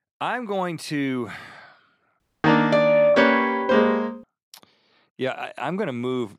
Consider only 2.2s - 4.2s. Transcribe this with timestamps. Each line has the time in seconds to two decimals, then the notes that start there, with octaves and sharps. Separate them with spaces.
2.44 D#3 A#3 D4
2.72 D5
3.16 A#3 C#4 G4 B4 C#5
3.69 G#3 A#3 C5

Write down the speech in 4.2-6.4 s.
Yeah, I, I'm going to move.